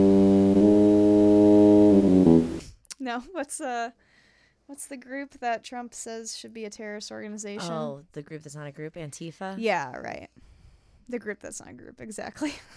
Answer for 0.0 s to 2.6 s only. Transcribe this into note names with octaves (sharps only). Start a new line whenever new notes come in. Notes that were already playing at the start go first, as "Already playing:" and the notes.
Already playing: G2
G2
G#2
G2
G2
F#2
E2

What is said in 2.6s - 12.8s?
No, what's uh what's the group that Trump says should be a terrorist organization? oh the group that's not a group, Antifa, Yeah, right. The group that's not a group, exactly.